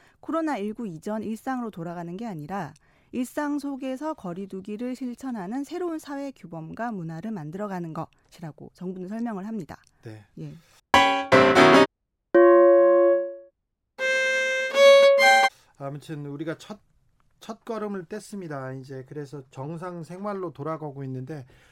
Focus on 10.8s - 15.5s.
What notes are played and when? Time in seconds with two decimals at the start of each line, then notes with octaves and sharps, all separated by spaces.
10.94 C#4 C#5 G5 B5 C#6
11.32 A1 G2 C4 E5
11.55 B2 D#3 F#3 C#4 E4 F#4
11.72 C3 G3 C#4 D#4
12.35 F4 C#5
14.00 C5
14.72 C#5
15.18 G5 C6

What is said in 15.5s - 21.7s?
아무튼 우리가 첫, 첫 걸음을 뗐습니다. 이제 그래서 정상 생활로 돌아가고 있는데